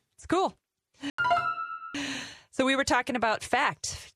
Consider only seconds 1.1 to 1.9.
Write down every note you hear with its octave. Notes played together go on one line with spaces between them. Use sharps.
F6
B5
F5
E6